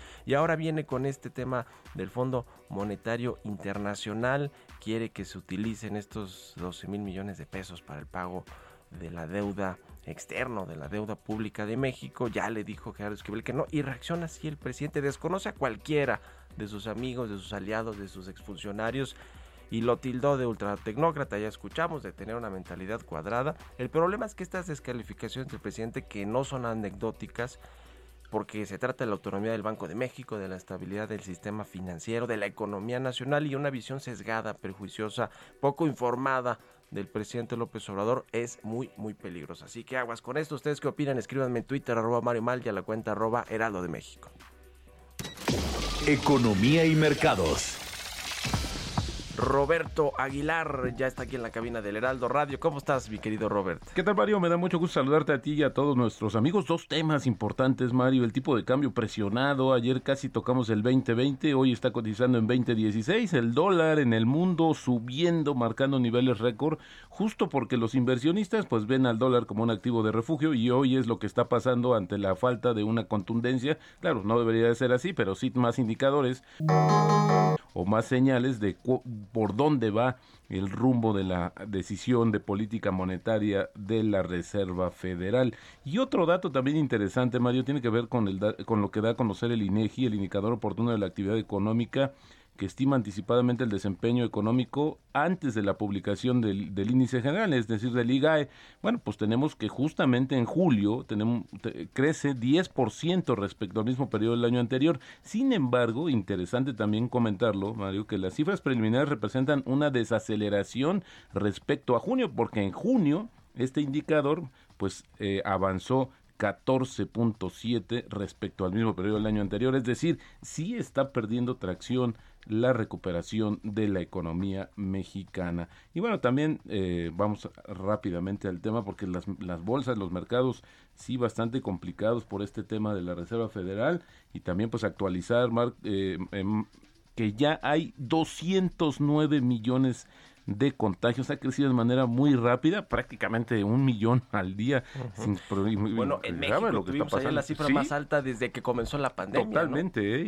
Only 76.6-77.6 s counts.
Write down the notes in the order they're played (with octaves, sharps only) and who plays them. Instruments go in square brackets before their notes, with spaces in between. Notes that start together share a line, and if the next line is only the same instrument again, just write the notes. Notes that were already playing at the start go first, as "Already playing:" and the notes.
Already playing: [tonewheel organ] D#3
[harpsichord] F#2
G#3
G#3
F#2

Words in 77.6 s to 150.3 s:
o más señales de por dónde va el rumbo de la decisión de política monetaria de la Reserva Federal. Y otro dato también interesante, Mario, tiene que ver con, el con lo que da a conocer el INEGI, el indicador oportuno de la actividad económica, que estima anticipadamente el desempeño económico antes de la publicación del, índice general, es decir, del IGAE. Bueno, pues tenemos que justamente en julio tenemos, te- crece 10% respecto al mismo periodo del año anterior. Sin embargo, interesante también comentarlo, Mario, que las cifras preliminares representan una desaceleración respecto a junio, porque en junio este indicador pues eh, avanzó 14.7 respecto al mismo periodo del año anterior, es decir, sí está perdiendo tracción la recuperación de la economía mexicana. Y bueno, también eh, vamos rápidamente al tema porque las, las bolsas, los mercados sí bastante complicados por este tema de la Reserva Federal y también pues actualizar eh, em, que ya hay 209 millones de contagios, ha crecido de manera muy rápida, prácticamente un millón al día. sin Bueno, en México lo que está tuvimos la cifra Sí, más alta desde que comenzó la pandemia. ¿no? Totalmente, ¿eh?